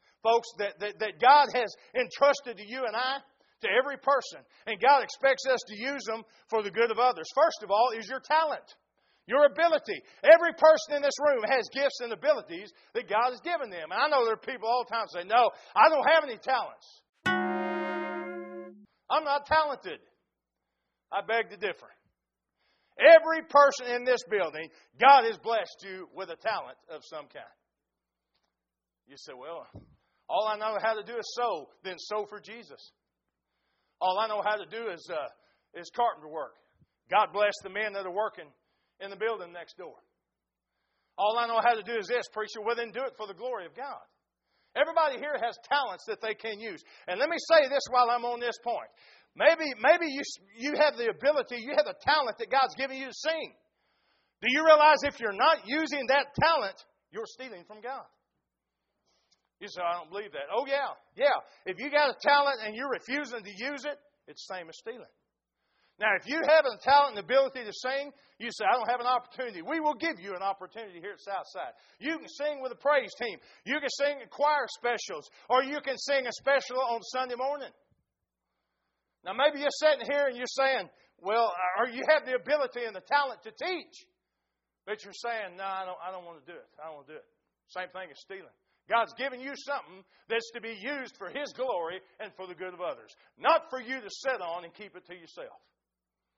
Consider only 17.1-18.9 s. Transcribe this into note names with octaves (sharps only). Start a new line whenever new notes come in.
G#3 D#4 F4 F#4 C#5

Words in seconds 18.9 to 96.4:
I'm not talented. I beg to differ. Every person in this building, God has blessed you with a talent of some kind. You say, Well, all I know how to do is sew, then sew for Jesus. All I know how to do is, uh, is carpenter work. God bless the men that are working in the building next door. All I know how to do is this, preacher. Well, then do it for the glory of God. Everybody here has talents that they can use. And let me say this while I'm on this point. Maybe, maybe you, you have the ability, you have the talent that God's given you to sing. Do you realize if you're not using that talent, you're stealing from God? You say, I don't believe that. Oh, yeah, yeah. If you got a talent and you're refusing to use it, it's the same as stealing. Now, if you have a talent and ability to sing, you say, I don't have an opportunity. We will give you an opportunity here at Southside. You can sing with a praise team. You can sing in choir specials, or you can sing a special on Sunday morning. Now, maybe you're sitting here and you're saying, well, or you have the ability and the talent to teach, but you're saying, no, I don't, I don't want to do it. I don't want to do it. Same thing as stealing. God's given you something that's to be used for His glory and for the good of others, not for you to sit on and keep it to yourself.